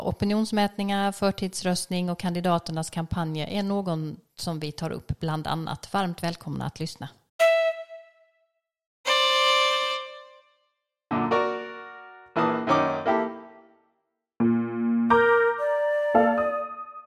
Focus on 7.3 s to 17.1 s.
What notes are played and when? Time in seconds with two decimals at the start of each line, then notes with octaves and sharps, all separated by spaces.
7.40 E5
9.05 C5 D5
11.11 F#2 A#2 D3
11.31 F#4 A#4 D5 C#6
12.36 A#1 E3 A#3 A5 D#6
12.67 F#2 D#3 C#4 D#4 D6
13.06 A#3 E4 G4 A4
14.40 A#2
15.10 A#4 A#5 D6 G6
15.59 D5
16.14 A#3 A4 F5
16.38 D#6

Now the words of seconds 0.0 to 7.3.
Opinionsmätningar, förtidsröstning och kandidaternas kampanjer är någon som vi tar upp bland annat. Varmt välkomna att lyssna.